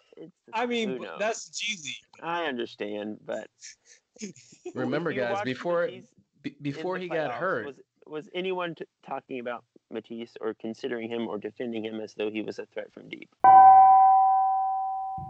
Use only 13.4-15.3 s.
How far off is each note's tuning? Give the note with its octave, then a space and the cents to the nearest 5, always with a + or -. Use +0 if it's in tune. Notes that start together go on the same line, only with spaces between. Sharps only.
G5 -35 B5 +10